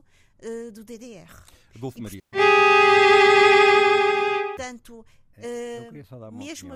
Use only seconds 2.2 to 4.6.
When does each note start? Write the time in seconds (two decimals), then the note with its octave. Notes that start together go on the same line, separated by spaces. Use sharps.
2.35 G4 G#4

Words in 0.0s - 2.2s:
uh, do DDR. Adolfo e, Maria.